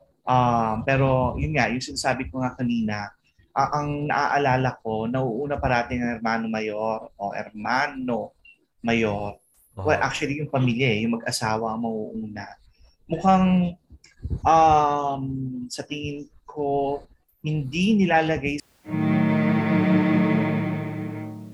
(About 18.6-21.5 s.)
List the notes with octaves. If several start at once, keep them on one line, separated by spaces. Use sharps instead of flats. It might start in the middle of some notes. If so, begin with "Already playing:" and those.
A2 D#3 F#3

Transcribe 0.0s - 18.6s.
Um, pero yun nga, yung sinasabi ko nga kanina, uh, ang naaalala ko, nauuna parating ang Hermano Mayor o Hermano Mayor. Oh. Well, actually yung pamilya eh, yung mag-asawa ang mauuna. Mukhang um, sa tingin ko, hindi nilalagay